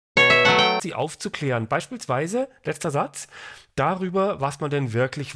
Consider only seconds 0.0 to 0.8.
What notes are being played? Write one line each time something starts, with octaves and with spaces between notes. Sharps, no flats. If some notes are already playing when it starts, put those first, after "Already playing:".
B2 C#5
E5
F#3 A3 F#5
G5